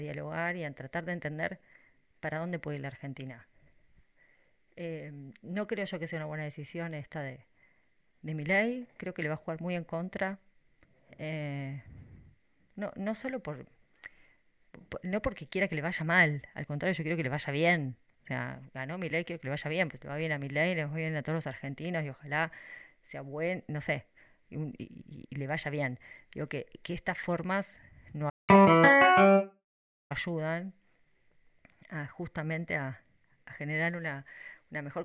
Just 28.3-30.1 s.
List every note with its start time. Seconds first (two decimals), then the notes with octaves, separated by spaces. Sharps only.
28.50 G3
28.67 E3
28.84 C#4
29.01 F#4
29.17 G3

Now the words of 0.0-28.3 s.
dialogar y a tratar de entender para dónde puede ir la Argentina. Em, no creo yo que sea una buena decisión esta de, de mi ley, creo que le va a jugar muy en contra. Eh, no, no solo por, no porque quiera que le vaya mal, al contrario, yo quiero que le vaya bien. O sea, ganó mi ley, quiero que le vaya bien, pues le va bien a mi ley, le va bien a todos los argentinos y ojalá sea buen, no sé, y, le vaya bien. Digo que, que, estas formas no